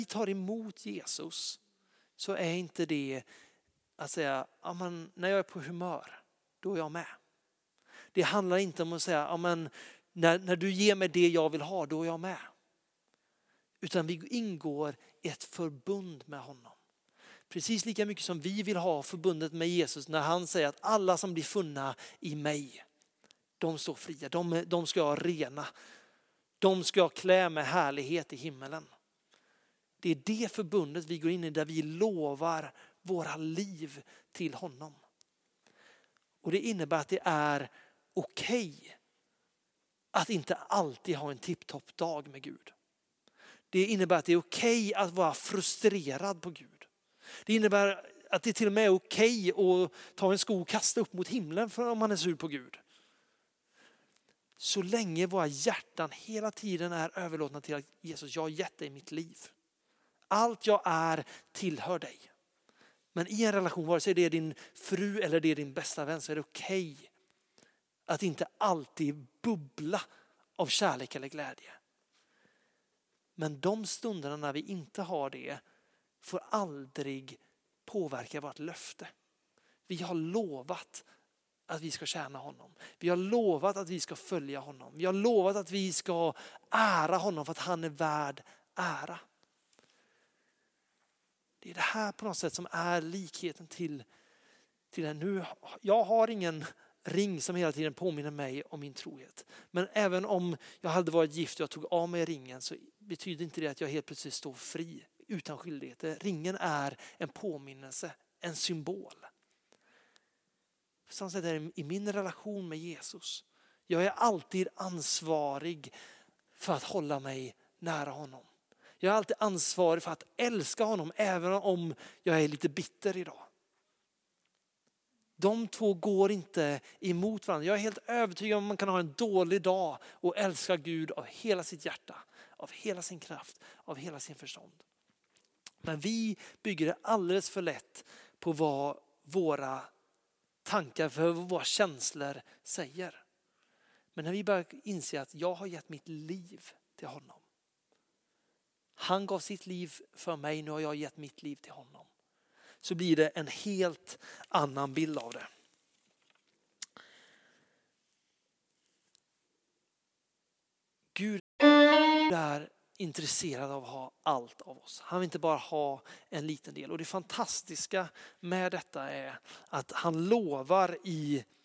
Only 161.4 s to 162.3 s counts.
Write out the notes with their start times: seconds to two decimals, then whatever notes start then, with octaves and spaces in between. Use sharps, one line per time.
161.61 D4
161.92 D#4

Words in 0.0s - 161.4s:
tar emot Jesus så är inte det att säga, ja, men när jag är på humör, då är jag med. Det handlar inte om att säga, ja, men när, när du ger mig det jag vill ha, då är jag med. Utan vi ingår ett förbund med honom. Precis lika mycket som vi vill ha förbundet med Jesus när han säger att alla som blir funna i mig, de står fria, de, de ska jag rena. De ska jag klä med härlighet i himmelen. Det är det förbundet vi går in i där vi lovar våra liv till honom. Och det innebär att det är okej okay att inte alltid ha en tipptopp dag med Gud. Det innebär att det är okej okay att vara frustrerad på Gud. Det innebär att det till och med är okej okay att ta en sko och kasta upp mot himlen för om man är sur på Gud. Så länge våra hjärtan hela tiden är överlåtna till att Jesus, jag har gett dig mitt liv. Allt jag är tillhör dig. Men i en relation, vare sig det är din fru eller det är din bästa vän, så är det okej okay att inte alltid bubbla av kärlek eller glädje. Men de stunderna när vi inte har det får aldrig påverka vårt löfte. Vi har lovat att vi ska tjäna honom. Vi har lovat att vi ska följa honom. Vi har lovat att vi ska ära honom för att han är värd ära. Det är det här på något sätt som är likheten till, till den. Nu, jag har ingen ring som hela tiden påminner mig om min trohet. Men även om jag hade varit gift och jag tog av mig ringen så betyder inte det att jag helt plötsligt står fri utan skyldigheter. Ringen är en påminnelse, en symbol. På samma sätt är det i min relation med Jesus. Jag är alltid ansvarig för att hålla mig nära honom. Jag är alltid ansvarig för att älska honom även om jag är lite bitter idag. De två går inte emot varandra. Jag är helt övertygad om att man kan ha en dålig dag och älska Gud av hela sitt hjärta, av hela sin kraft, av hela sin förstånd. Men vi bygger det alldeles för lätt på vad våra tankar, för vad våra känslor säger. Men när vi börjar inse att jag har gett mitt liv till honom. Han gav sitt liv för mig, nu har jag gett mitt liv till honom så blir det en helt annan bild av det. Gud